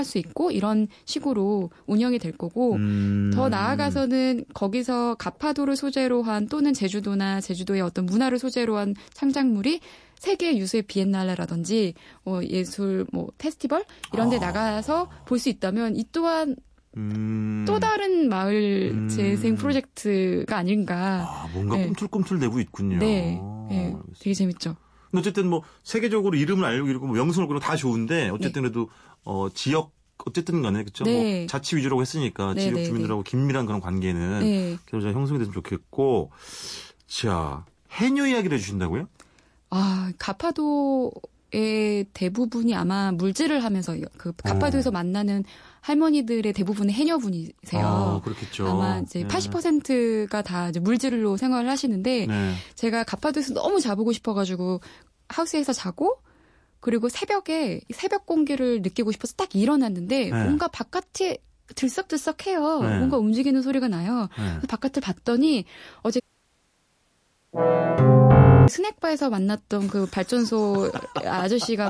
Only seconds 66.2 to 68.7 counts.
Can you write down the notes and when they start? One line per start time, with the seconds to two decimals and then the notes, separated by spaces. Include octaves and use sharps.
67.55 B1 B2 E3
67.98 C3 G#3 B3 C4
68.30 F#1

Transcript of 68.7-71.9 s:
스낵바에서 만났던 그 발전소 아저씨가